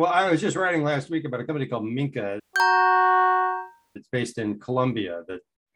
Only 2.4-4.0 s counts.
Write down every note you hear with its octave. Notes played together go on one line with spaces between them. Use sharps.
F#4 A#5 G6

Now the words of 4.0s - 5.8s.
It's based in colombia that